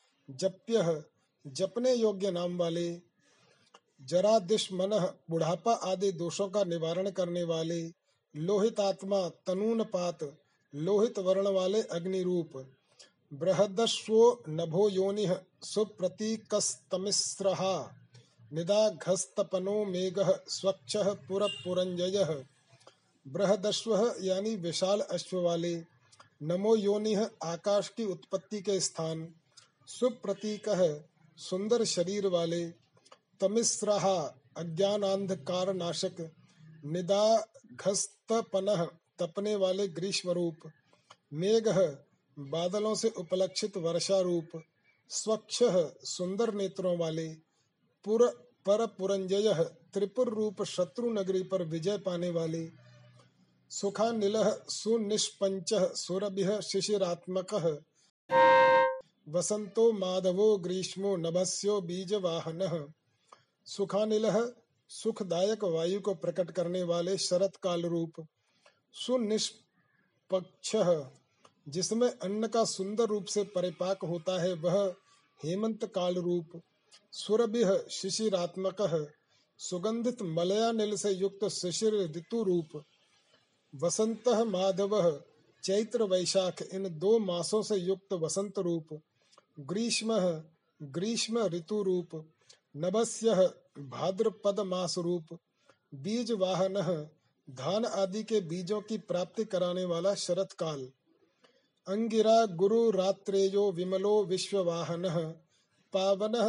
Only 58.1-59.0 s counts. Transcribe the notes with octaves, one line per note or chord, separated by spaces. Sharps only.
C5 A#5